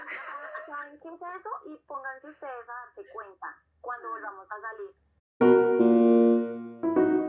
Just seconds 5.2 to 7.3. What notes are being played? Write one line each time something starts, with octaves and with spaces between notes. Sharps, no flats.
B2 F#4 A#4
A#2
E4
D#4 F#4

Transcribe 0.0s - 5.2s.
¿saben qué es eso? Y pónganse ustedes a darse cuenta cuando volvamos a salir.